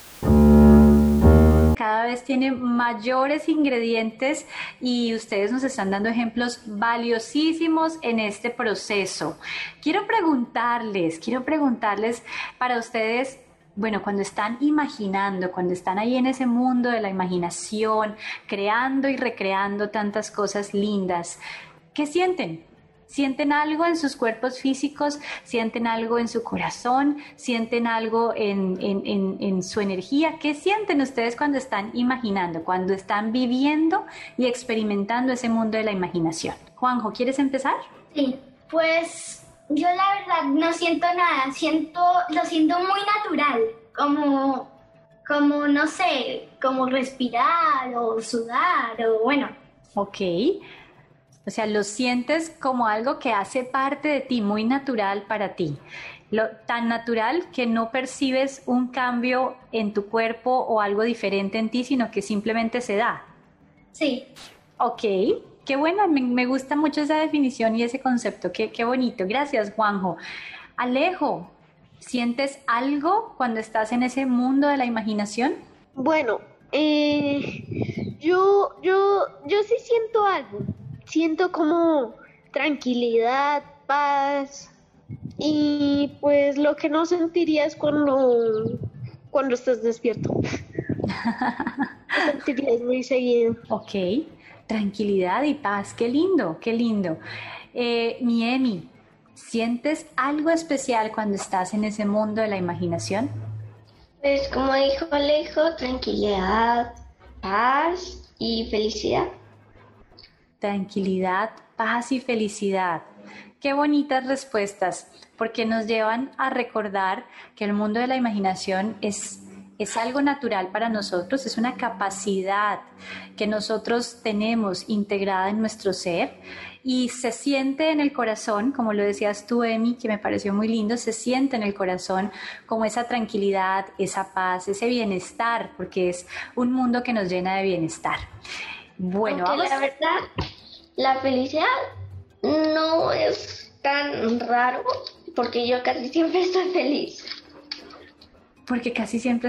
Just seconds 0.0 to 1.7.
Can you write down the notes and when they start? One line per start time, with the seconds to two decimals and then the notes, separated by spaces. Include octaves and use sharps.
0.23 D2
1.22 D#2